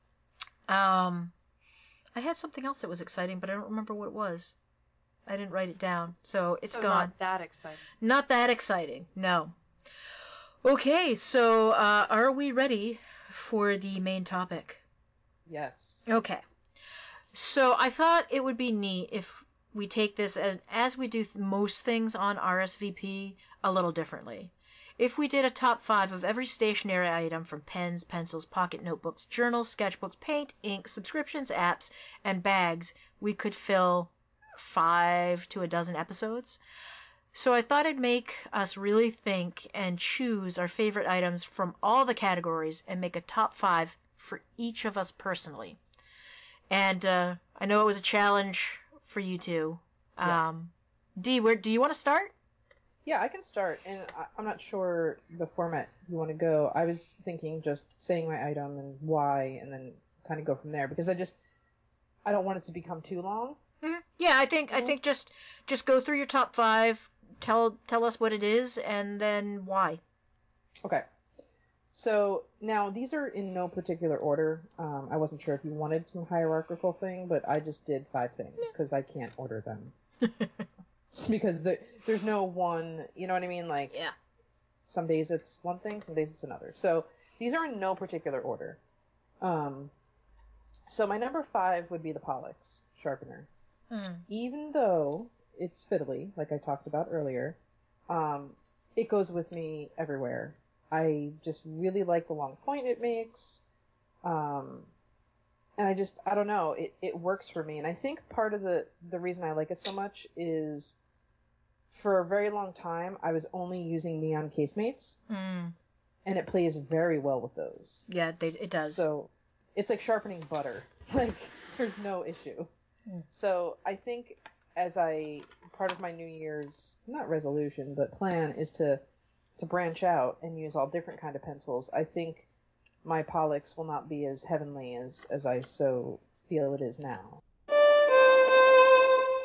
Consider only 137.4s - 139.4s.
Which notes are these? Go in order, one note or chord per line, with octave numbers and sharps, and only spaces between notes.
D5
C5
C5